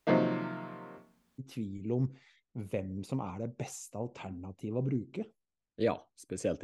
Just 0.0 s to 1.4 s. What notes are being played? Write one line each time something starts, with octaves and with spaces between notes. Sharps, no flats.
C3 D#3 F3 F#3 A#3 D#4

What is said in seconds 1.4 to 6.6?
i tvil om hvem som er det beste alternativet å bruke? Ja, spesielt